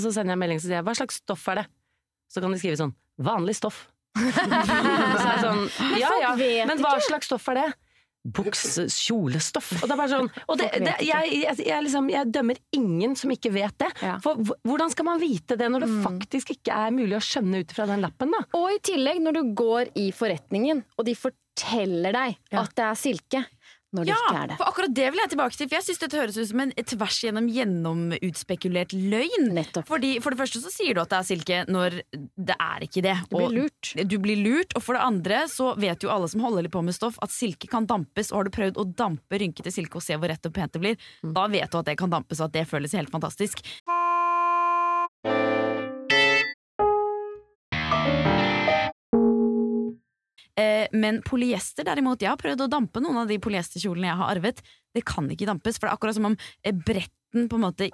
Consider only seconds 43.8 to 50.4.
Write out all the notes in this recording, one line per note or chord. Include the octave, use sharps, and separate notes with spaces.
F4
A2 C4 D4
C#3 A4 A5 B6
G#4
D#2
E5 D6
C#4 D4
A#2 D3 G3
C4 D4
D#5 G5
A#3 G#4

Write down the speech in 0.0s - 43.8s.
så sender jeg melding og sier hva slags stoff er det? Så kan de skrive sånn vanlig stoff. så er det sånn, ja ja, men hva slags stoff er det? Bukse, kjolestoff. Og det er bare sånn Og det, det, jeg, jeg, jeg, liksom, jeg dømmer ingen som ikke vet det. Ja. For hvordan skal man vite det når det faktisk ikke er mulig å skjønne ut fra den lappen, da? Og i tillegg, når du går i forretningen, og de forteller deg Ja. at det er silke, når det Ja, ikke er det. for akkurat det vil jeg tilbake til. For jeg synes dette høres ut som en tvers gjennom gjennomutspekulert løgn. Nettopp. Fordi For det første så sier du at det er silke når det er ikke det. Du blir lurt. Du blir lurt, og for det andre så vet jo alle som holder litt på med stoff, at silke kan dampes. Og har du prøvd å dampe rynkete silke og se hvor rett og pent det blir, da vet du at det kan dampes og at det føles helt fantastisk.